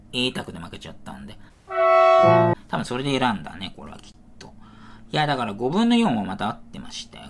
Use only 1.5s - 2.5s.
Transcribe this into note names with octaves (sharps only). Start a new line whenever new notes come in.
F#4 E5
A#2 F3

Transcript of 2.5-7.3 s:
多分それで選んだね、これはきっと。いや、だから5分の4はまた合ってましたよ。